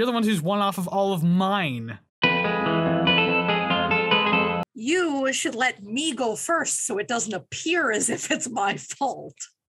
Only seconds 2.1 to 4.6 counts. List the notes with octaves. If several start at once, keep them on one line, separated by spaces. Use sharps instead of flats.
F2 B4
G#3
E3
F2
F2 B4
A4
F2
G#3 G#4
F2 F4
F2 A4
G#3 B4
G#4
F2 A4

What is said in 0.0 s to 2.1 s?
You're the ones who's one off of all of mine.